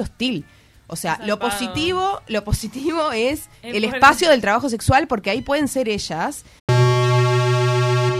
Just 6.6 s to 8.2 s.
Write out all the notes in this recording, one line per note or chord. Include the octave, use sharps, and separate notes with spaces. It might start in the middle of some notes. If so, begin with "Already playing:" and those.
B2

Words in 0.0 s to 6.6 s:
hostil. O sea, lo positivo, lo positivo es El espacio del trabajo sexual porque ahí pueden ser ellas